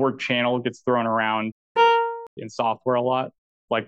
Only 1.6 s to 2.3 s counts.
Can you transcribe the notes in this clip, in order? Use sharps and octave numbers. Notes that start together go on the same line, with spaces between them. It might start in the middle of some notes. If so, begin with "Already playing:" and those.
A#4